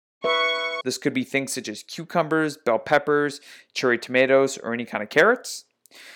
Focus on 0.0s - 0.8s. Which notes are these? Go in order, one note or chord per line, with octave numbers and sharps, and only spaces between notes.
B4 E5 C#6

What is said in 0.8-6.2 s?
This could be things such as cucumbers, bell peppers, cherry tomatoes, or any kind of carrots.